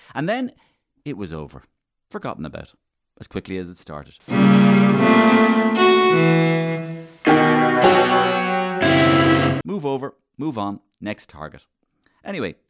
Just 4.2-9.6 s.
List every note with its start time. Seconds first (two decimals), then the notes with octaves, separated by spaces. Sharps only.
4.31 A#2 C#3 G3
4.96 A#2 A3 C4
5.76 F#4
6.11 E3
7.27 B2 D#3 G4
7.83 F#3 F#4 G4 C#5
8.82 F#2 C#3 C4 E4